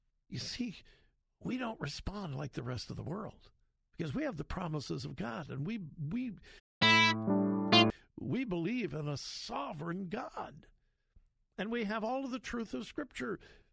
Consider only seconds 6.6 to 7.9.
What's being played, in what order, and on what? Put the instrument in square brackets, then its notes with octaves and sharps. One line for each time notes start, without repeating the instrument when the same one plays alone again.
[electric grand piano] A2 [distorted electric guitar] E4
[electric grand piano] G3 D4
[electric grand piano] A2 [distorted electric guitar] F4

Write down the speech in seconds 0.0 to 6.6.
You see, we don't respond like the rest of the world because we have the promises of God and we we